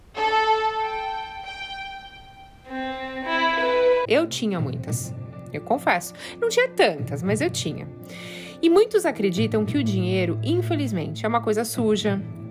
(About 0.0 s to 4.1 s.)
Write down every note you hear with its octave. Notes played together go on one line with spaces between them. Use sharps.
A4
G5
G5
C4
E4
B4